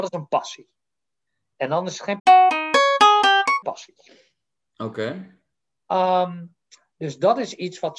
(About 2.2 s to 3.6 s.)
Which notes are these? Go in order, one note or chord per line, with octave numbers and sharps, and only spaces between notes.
F#4
D#4
C#5
G#4
G4
C#6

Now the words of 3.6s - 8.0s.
passie. Oké. Ehm, dus dat is iets wat